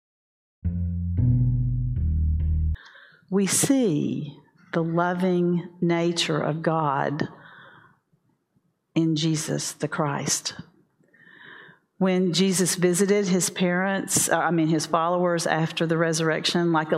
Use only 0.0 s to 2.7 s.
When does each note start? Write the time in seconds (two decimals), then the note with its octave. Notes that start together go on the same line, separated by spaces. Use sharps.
0.65 F2
1.17 F#1 B2
1.96 D#1
2.40 D#1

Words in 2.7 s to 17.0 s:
We see the loving nature of God in Jesus the Christ. When Jesus visited his parents, uh, I mean his followers after the resurrection, like a